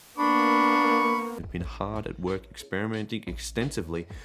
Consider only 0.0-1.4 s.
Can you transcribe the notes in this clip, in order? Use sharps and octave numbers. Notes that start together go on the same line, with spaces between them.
A#3 B3 D4 B5 C#6